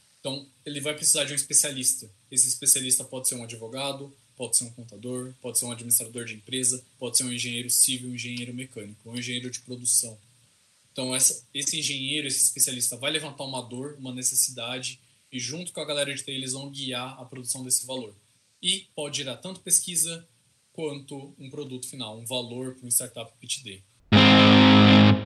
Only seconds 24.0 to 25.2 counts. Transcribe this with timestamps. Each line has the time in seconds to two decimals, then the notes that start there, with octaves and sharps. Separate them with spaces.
24.13 G#2 C4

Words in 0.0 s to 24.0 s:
Então, ele vai precisar de um especialista. Esse especialista pode ser um advogado, pode ser um contador, pode ser um administrador de empresa, pode ser um engenheiro civil, um engenheiro mecânico, um engenheiro de produção. Então, essa, esse engenheiro, esse especialista vai levantar uma dor, uma necessidade, e junto com a galera de TI eles vão guiar a produção desse valor. E pode gerar tanto pesquisa quanto um produto final, um valor para um startup day.